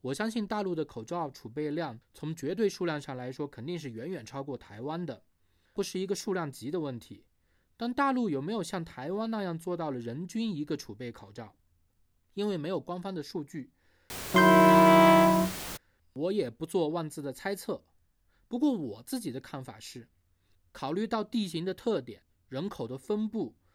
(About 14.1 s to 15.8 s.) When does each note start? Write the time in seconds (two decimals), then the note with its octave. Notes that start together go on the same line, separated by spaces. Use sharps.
14.34 D#3 F#3 E4 C6 G6